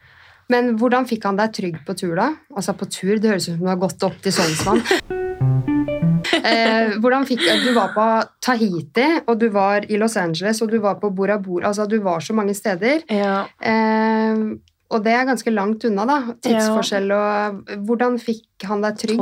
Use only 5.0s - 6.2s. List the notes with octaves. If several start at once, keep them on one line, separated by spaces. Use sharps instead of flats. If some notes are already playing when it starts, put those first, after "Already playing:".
F#4
C3
D4
D5
E3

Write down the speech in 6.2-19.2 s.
Eh, hvordan fikk, du var på Tahiti, og du var i Los Angeles, og du var på Bora Bora. Altså, du var så mange steder. Ja. Eh, og det er ganske langt unna, da. Tidsforskjell og Hvordan fikk han deg trygg?